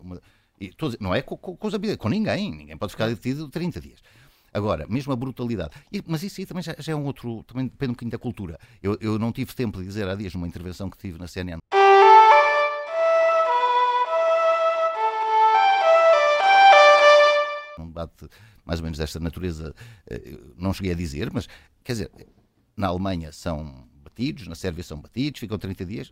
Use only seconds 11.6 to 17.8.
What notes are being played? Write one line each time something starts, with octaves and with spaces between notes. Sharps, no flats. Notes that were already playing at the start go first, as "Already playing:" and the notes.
G4
A4
D5
E5
B4
E5
A4
A4
G5
E5
D5
G5
D5
D5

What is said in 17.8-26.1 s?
num debate mais ou menos desta natureza, não cheguei a dizer, mas quer dizer, na Alemanha são batidos, na Sérvia são batidos, ficam 30 dias.